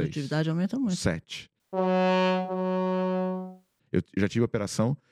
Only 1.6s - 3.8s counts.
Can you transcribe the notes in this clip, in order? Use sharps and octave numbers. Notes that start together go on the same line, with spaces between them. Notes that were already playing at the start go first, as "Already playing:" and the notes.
F#3
F#3